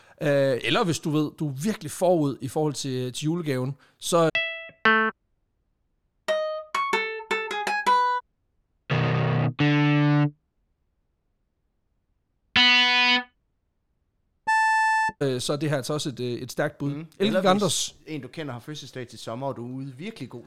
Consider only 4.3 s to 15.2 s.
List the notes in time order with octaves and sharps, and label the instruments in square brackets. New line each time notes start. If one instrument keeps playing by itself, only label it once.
[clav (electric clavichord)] E5
A3
[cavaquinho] D#5
C#6
A4
A4
G#4
G#5
B4
[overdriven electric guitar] B2 D#3
D3
[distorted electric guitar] B3
[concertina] A5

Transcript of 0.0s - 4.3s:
Øh, eller hvis du ved, du er virkelig forud i forhold til, til julegaven, så,